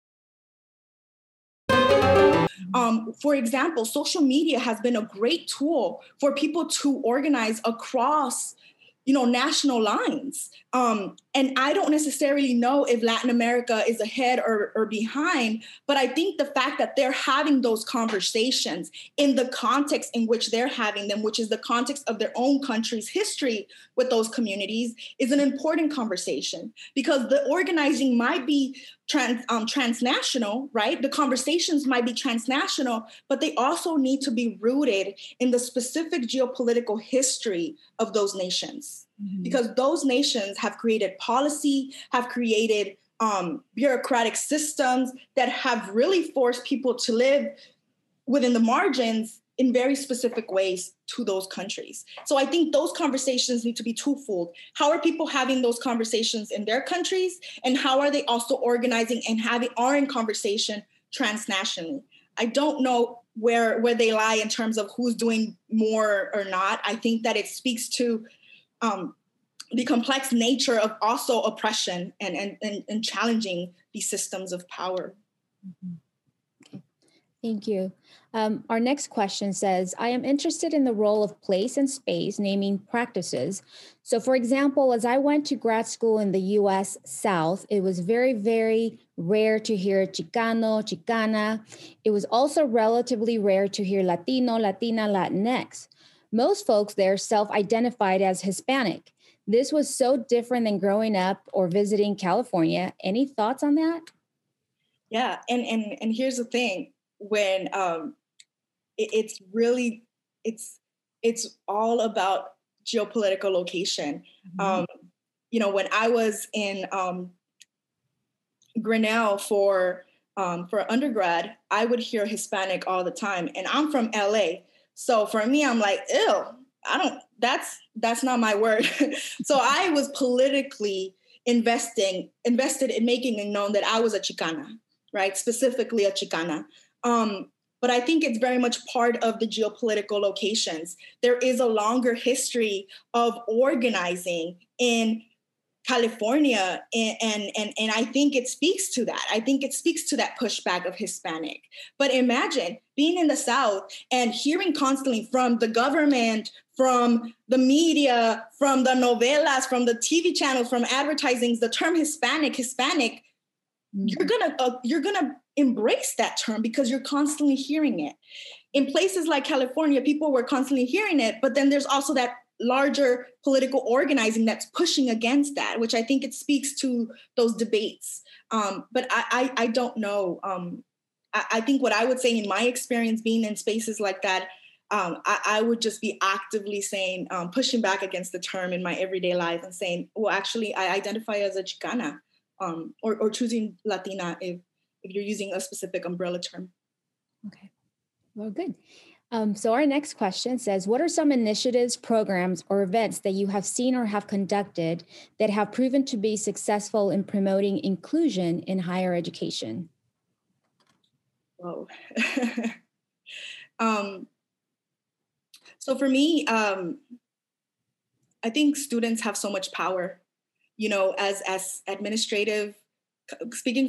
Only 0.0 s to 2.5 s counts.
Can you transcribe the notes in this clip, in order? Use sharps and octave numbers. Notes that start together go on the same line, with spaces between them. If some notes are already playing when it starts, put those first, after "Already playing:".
B3 C5
C#4 G#4
F#2 C4
D4 G4
E3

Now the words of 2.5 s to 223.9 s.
Mm-hmm. Um, for example, social media has been a great tool for people to organize across you know national lines. Um, and i don't necessarily know if latin america is ahead or, or behind but i think the fact that they're having those conversations in the context in which they're having them which is the context of their own country's history with those communities is an important conversation because the organizing might be trans, um, transnational, right? The conversations might be transnational, but they also need to be rooted in the specific geopolitical history of those nations. Mm-hmm. Because those nations have created policy, have created um, bureaucratic systems that have really forced people to live within the margins in very specific ways to those countries. So I think those conversations need to be twofold. How are people having those conversations in their countries and how are they also organizing and having are in conversation transnationally? I don't know where where they lie in terms of who's doing more or not. I think that it speaks to um, the complex nature of also oppression and, and, and, and challenging these systems of power. Mm-hmm. Thank you. Um, our next question says I am interested in the role of place and space, naming practices. So, for example, as I went to grad school in the US South, it was very, very rare to hear Chicano, Chicana. It was also relatively rare to hear Latino, Latina, Latinx. Most folks there self identified as Hispanic. This was so different than growing up or visiting California. Any thoughts on that? Yeah, and and and here's the thing: when um, it, it's really it's it's all about geopolitical location. Mm-hmm. Um, you know, when I was in um, Grinnell for um, for undergrad, I would hear Hispanic all the time, and I'm from LA, so for me, I'm like, ew, I don't. That's that's not my word. so I was politically investing invested in making it known that I was a Chicana, right? Specifically a Chicana. Um, but I think it's very much part of the geopolitical locations. There is a longer history of organizing in California, and, and, and, and I think it speaks to that. I think it speaks to that pushback of Hispanic. But imagine being in the South and hearing constantly from the government, from the media, from the novelas, from the TV channels, from advertisings, the term Hispanic, Hispanic. You're gonna uh, you're gonna embrace that term because you're constantly hearing it. In places like California, people were constantly hearing it, but then there's also that larger political organizing that's pushing against that, which I think it speaks to those debates. Um, but I, I, I, don't know. Um, I, I, think what I would say in my experience being in spaces like that, um, I, I, would just be actively saying, um, pushing back against the term in my everyday life and saying, well, actually, I identify as a Chicana um, or, or choosing Latina if, if you're using a specific umbrella term. Okay, well, good. Um, so, our next question says What are some initiatives, programs, or events that you have seen or have conducted that have proven to be successful in promoting inclusion in higher education? Whoa. um, so, for me, um, I think students have so much power, you know, as, as administrative speaking